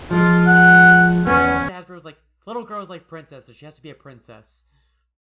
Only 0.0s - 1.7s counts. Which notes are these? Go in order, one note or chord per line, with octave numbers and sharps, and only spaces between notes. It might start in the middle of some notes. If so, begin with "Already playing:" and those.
F3 G#3 F4
F#5
E2 B3 C#4